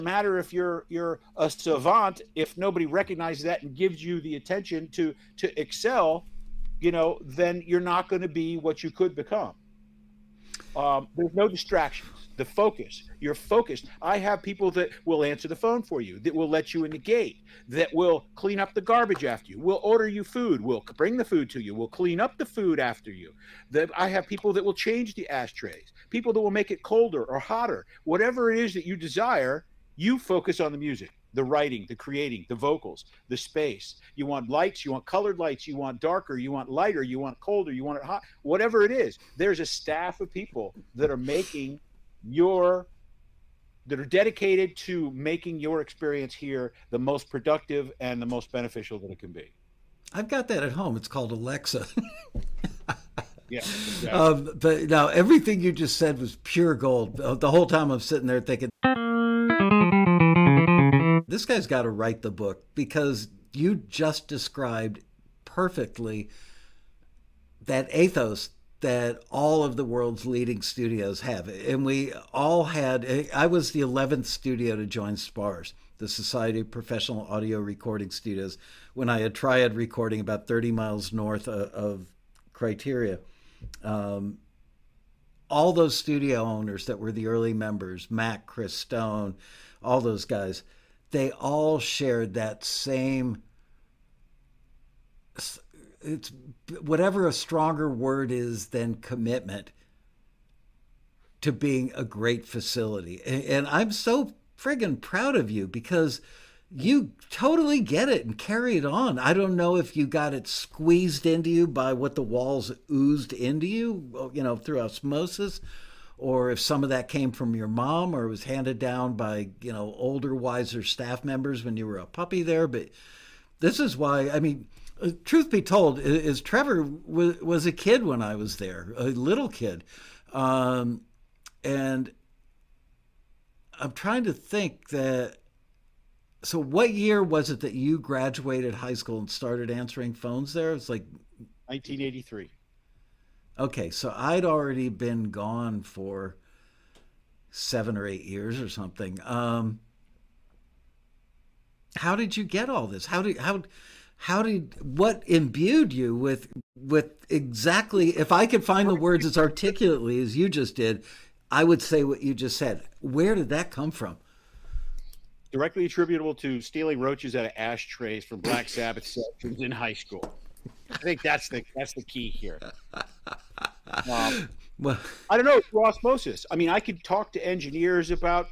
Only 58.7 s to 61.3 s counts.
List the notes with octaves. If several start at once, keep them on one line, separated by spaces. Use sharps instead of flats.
C4
A#3
E4
G3
G#3
F3
G3
F3
E3
F3
C#3
E3
F3
C#3
C#3
E3